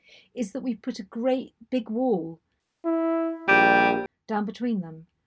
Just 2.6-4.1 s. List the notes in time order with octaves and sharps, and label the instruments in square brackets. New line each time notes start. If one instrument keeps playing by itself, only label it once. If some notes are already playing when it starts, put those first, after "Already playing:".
[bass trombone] E4
[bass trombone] A#1 [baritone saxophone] G3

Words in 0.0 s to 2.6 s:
is that we've put a great big wall